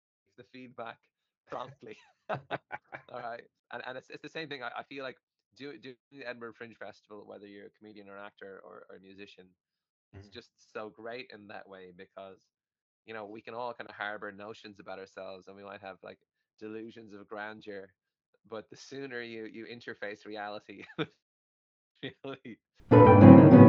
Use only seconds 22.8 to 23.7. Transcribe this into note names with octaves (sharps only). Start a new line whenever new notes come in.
A#2 D4 A4 B4 B5
G#2 G5
C#3 E3 F#3 A3 C4 C#4
D#3
A2 C#3 F#3 B3 C#4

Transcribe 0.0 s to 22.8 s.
the feedback promptly. All right, and and it's, it's the same thing. I, I feel like do doing the Edinburgh Fringe Festival, whether you're a comedian or an actor or, or a musician, it's Mhm. just so great in that way because you know we can all kind of harbor notions about ourselves and we might have like delusions of grandeur but the sooner you you interface reality really,